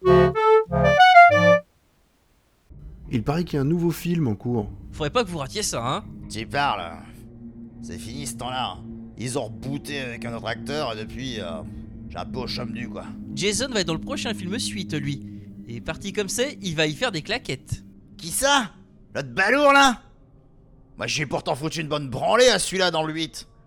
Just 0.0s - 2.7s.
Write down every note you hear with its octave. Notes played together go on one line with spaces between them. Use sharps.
D2 C#3 F3 F#4
A4
D2 C#3 F3
D5
F#5
F5
G#2 F3 D5